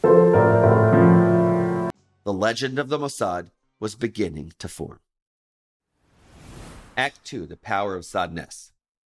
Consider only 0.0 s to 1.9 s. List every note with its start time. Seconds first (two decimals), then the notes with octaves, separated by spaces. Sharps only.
0.04 F3 A4 C5
0.33 A2 A#4 D5
0.63 A2
0.93 F3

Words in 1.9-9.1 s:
The legend of the Mossad was beginning to form. Act 2 The Power of Sadness.